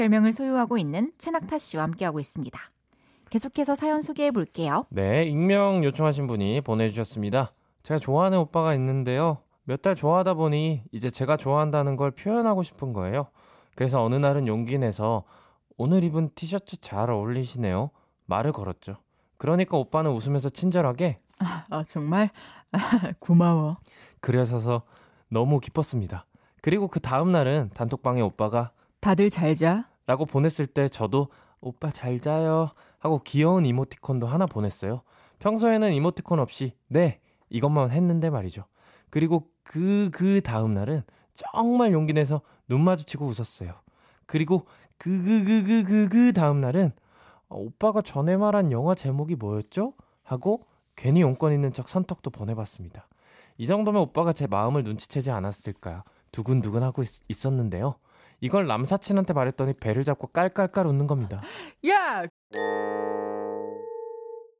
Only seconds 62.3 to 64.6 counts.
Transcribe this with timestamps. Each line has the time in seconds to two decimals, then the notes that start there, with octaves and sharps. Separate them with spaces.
62.53 G#2 A4 A#4 A5